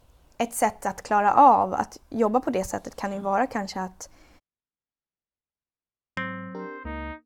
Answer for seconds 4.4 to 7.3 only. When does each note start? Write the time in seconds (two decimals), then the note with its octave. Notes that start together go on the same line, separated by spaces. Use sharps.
6.17 G#2 F#3 C4
6.55 D4 G4 A#4 C5
6.85 C#2 A#3 D#4